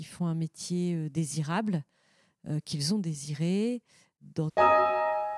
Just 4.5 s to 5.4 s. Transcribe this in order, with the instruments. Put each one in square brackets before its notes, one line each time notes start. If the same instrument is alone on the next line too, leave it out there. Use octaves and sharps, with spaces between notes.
[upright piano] D#5 G#5 A#5 D#6 E6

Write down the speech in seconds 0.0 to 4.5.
font un métier euh, désirable, euh, qu'ils ont désiré, dans